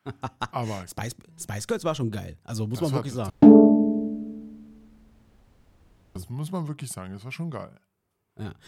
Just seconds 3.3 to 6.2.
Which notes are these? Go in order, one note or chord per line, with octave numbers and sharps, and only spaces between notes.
G#3 A3 D4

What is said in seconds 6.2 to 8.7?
das muss man wirklich sagen. Das war schon geil. Ja.